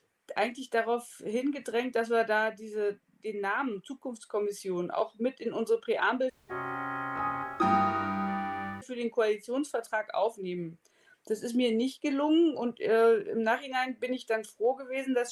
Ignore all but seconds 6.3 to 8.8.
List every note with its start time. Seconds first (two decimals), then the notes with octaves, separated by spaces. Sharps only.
6.49 C3 C#4 F#4 D#5
7.16 G#5 D#6 E6
7.60 G2 E4 F#4 A#4 G5 D#6
8.27 D5